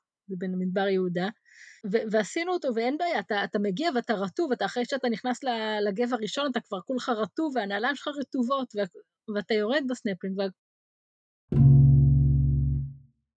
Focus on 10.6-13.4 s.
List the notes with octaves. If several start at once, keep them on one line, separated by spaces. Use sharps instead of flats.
C#2 A#2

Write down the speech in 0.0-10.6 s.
זה במדבר יהודה. ו- ועשינו אותו ואין בעיה, אתה, אתה מגיע ואתה רטוב, אתה אחרי שאתה נכנס לגב הראשון אתה כבר כולך רטוב והנעליים שלך רטובות ו- ואתה יורד בסנפלינג